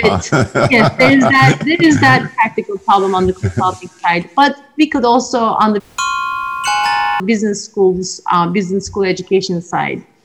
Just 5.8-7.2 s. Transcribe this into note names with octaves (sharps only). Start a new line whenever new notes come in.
C6 C#6 F6 D#7
G#5 C6 F#6 C#7 E7 F#7
G#5 A#5 A6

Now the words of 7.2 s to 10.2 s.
business schools, uh, business school education side,